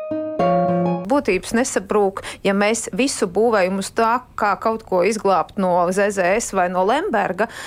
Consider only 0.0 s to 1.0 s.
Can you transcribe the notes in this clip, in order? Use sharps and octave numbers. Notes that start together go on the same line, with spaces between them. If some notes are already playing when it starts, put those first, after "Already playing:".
Already playing: D#5
D#4
F3 C#5 F5
F3
G#5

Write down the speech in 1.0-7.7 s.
būtības nesabrūk, ja mēs visu būvējam uz tā, kā kaut ko izglābt no ZZS vai no Lemberga,